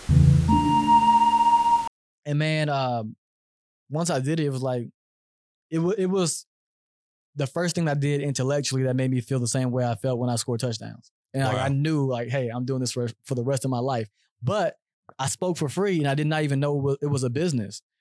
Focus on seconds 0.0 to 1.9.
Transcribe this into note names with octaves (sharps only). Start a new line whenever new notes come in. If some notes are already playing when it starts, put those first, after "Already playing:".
E2 C#3 E3
A3 D4 A#5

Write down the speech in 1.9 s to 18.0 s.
And man, um, once I did it, it was like it was it was the first thing I did intellectually that made me feel the same way I felt when I scored touchdowns. And like, Wow. I knew like, hey, I'm doing this for for the rest of my life. But I spoke for free, and I did not even know it was, a business.